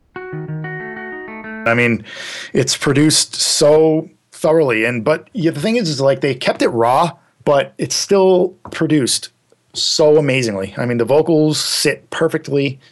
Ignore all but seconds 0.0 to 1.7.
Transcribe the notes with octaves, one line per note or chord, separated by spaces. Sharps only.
F#4
D#3
D#3
F#4
A3
F#4
D#4
A3
A3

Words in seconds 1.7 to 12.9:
I mean, it's produced so thoroughly, and but yeah, the thing is, is like they kept it raw, but it's still produced so amazingly. I mean, the vocals sit perfectly.